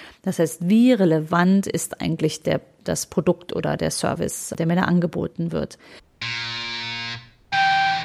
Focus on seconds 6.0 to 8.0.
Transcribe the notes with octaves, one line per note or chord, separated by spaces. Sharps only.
A#2
D3 E3 G5